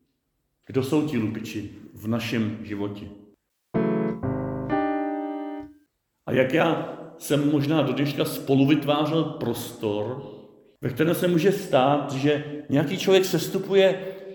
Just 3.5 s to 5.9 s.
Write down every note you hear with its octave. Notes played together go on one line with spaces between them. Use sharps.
C#3 E3 F#3 A3
G#1 C3
D4 D#4 G4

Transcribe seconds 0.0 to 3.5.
Kdo jsou ti lupiči v našem životě?